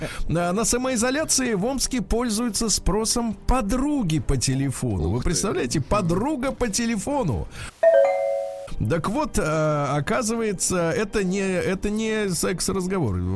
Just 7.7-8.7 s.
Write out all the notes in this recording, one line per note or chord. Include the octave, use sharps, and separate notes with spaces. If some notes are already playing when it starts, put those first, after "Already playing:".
E5
C#5
F#5